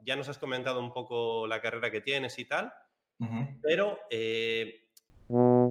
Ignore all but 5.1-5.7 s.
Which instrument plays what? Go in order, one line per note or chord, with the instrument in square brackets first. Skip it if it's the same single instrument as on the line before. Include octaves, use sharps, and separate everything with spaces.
[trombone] B2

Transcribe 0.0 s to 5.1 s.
Ya nos has comentado un poco la carrera que tienes y tal, pero eh,